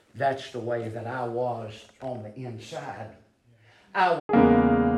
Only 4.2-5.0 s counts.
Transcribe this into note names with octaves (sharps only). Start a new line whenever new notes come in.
G#4
E2 C#3 G#3 A#3 B3 A#4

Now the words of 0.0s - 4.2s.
that's the way that I was on the inside. I